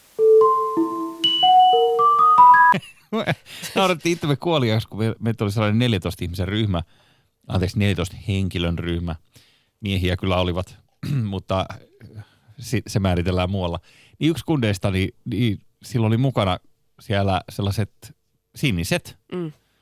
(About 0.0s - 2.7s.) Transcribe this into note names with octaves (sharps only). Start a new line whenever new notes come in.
A4
C6
E4
F#7
F#5
A#4
D6
D#6
B5
G#6